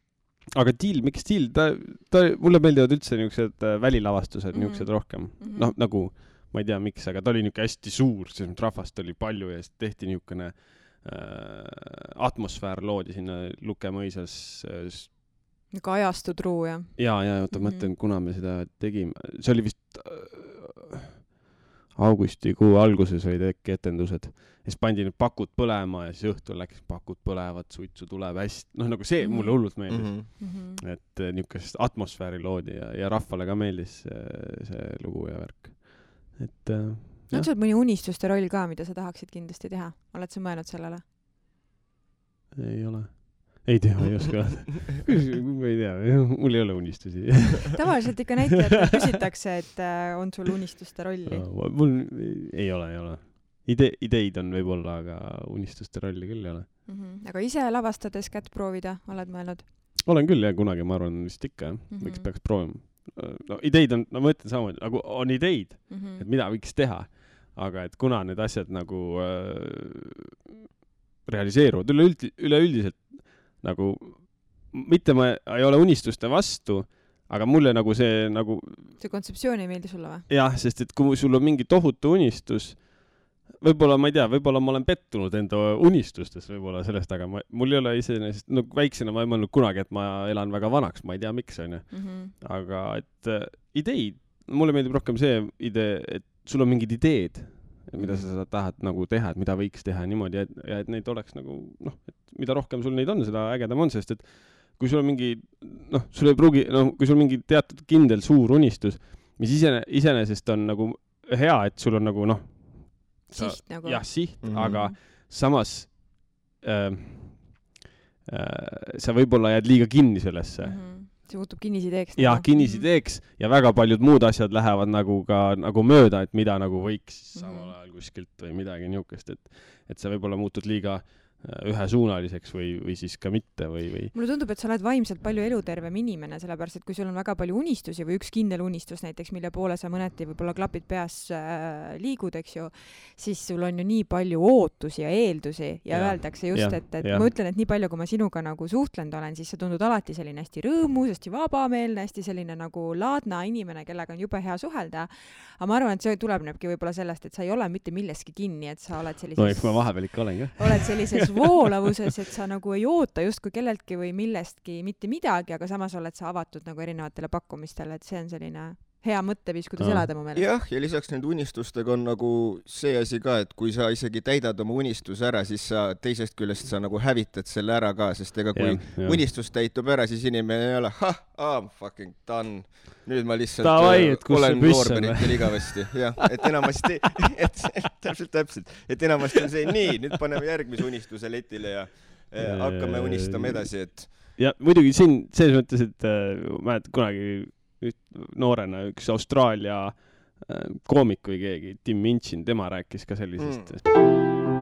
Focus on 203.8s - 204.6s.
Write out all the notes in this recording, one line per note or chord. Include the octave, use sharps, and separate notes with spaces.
A4
C3 F3 E4 G4
C3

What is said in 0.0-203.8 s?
Aga Till, miks Till, ta, ta, mulle meeldivad üldse niisugused äh, välilavastused mm, Mhm. niisugused rohkem mm. Mhm. noh, nagu ma ei tea, miks, aga ta oli niisugune hästi suur, mõttes rahvast oli palju ja siis tehti niisugune äh, atmosfäär loodi sinna Luke mõisas äh, niisugune ajastu truu ja. ja, ja oota, ma Mhm. mõtlen, kuna me seda tegime, see oli vist äh, augustikuu alguses olid äkki etendused ja siis pandi need pakud põlema ja siis õhtul läks, pakud põlevad, suitsu tuleb hästi, noh, nagu see Mhm. mulle hullult meeldis mm. -hmm. et äh, niisugust atmosfääri loodi ja, ja rahvale ka meeldis see, see lugu ja värk. et äh, on sul mõni unistuste roll ka, mida sa tahaksid kindlasti teha? oled sa mõelnud sellele? ei ole, ei tea, ei oska öelda. ma ei tea, mul ei ole unistusi tavaliselt ikka näitlejatelt küsitakse, et äh, on sul unistuste rolli. mul ei ole, ei ole. idee, ideid on võib-olla, aga unistuste rolli küll ei ole. Mhm. aga ise lavastades kätt proovida, oled mõelnud? olen küll jah, kunagi ma arvan vist ikka jah, Mhm. võiks, peaks proovima. no ideid on, no ma ütlen samamoodi, nagu on ideid, Mhm. et mida võiks teha, aga et kuna need asjad nagu äh, realiseeruvad üleüldi-, üleüldiselt nagu mitte ma ei ole unistuste vastu, aga mulle nagu see nagu see kontseptsioon ei meeldi sulle või? jah, sest et kui sul on mingi tohutu unistus, võib-olla ma ei tea, võib-olla ma olen pettunud enda unistustes võib-olla sellest, aga ma, mul ei ole iseenesest, no väiksena ma ei mõelnud kunagi, et ma elan väga vanaks, ma ei tea, miks, onju. Mhm. aga et äh, ideid, mulle meeldib rohkem see idee, et sul on mingid ideed, mida sa tahad nagu teha, et mida võiks teha niimoodi, et, ja et neid oleks nagu noh, et mida rohkem sul neid on, seda ägedam on, sest et kui sul on mingi noh, sul ei pruugi, noh, kui sul mingi teatud kindel suur unistus, mis isene-, iseenesest on nagu hea, et sul on nagu noh, siht nagu. jah, siht mm. -hmm. aga samas äh, äh, sa võib-olla jääd liiga kinni sellesse mm. -hmm see muutub kinnisideeks. nagu. jah, kinnisideeks ja väga paljud muud asjad lähevad nagu ka nagu mööda, et mida nagu võiks Mhm. samal ajal kuskilt või midagi niisugust, et et sa võib-olla muutud liiga äh, ühesuunaliseks või, või siis ka mitte või, või mulle tundub, et sa oled vaimselt palju elutervem inimene, sellepärast et kui sul on väga palju unistusi või üks kindel unistus näiteks, mille poole sa mõneti võib-olla klapid peas äh, liigud, eks ju, siis sul on ju nii palju ootusi ja eeldusi ja, ja öeldakse just, et, et jah. ma ütlen, et nii palju, kui ma sinuga nagu suhtlenud olen, siis sa tundud alati selline hästi rõõmus, hästi vabameelne, hästi selline nagu laadna inimene, kellega on jube hea suhelda. aga ma arvan, et see tulenebki võib-olla sellest, et sa ei ole mitte milleski kinni, et sa oled sellises no eks ma vahepeal ikka olen ka. oled sellises sellises voolavuses, et sa nagu ei oota justkui kelleltki või millestki mitte midagi, aga samas oled sa avatud nagu erinevatele pakkumistele, et see on selline hea mõtteviis, kuidas elada mu meelest. jah, ja lisaks nende unistustega on nagu see asi ka, et kui sa isegi täidad oma unistuse ära, siis sa teisest küljest sa nagu hävitad selle ära ka, sest ega kui Jah, jah. unistus täitub ära, siis inimene ei ole, ah, I m fucking done. nüüd ma lihtsalt Davai, äh, olen Norberitel igavesti, jah, et enamasti et täpselt, täpselt, et enamasti on see nii, nüüd paneme järgmise unistuse letile ja äh, hakkame unistama edasi, et ja muidugi siin selles mõttes, et äh, mäletad kunagi üht, noorena üks Austraalia äh, koomik või keegi, Tim Minchin, tema rääkis ka sellisest Mm.